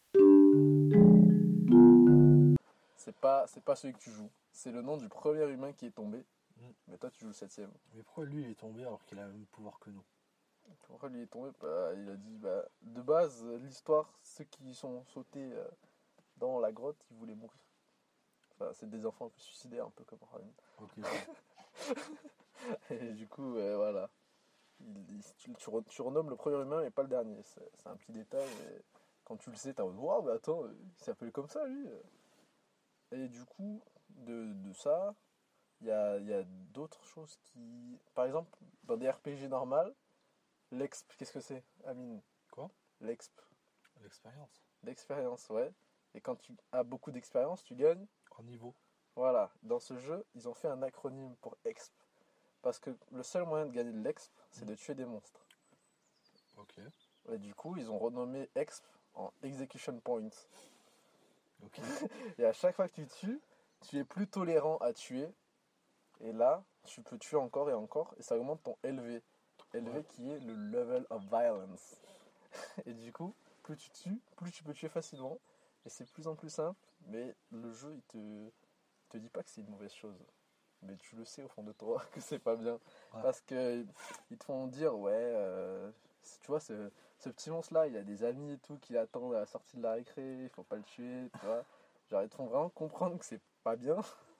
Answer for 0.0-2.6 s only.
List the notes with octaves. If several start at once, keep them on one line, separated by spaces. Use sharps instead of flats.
D4 G4
D3
F3 G#3 D4 G#4
F3
B3 F4
D3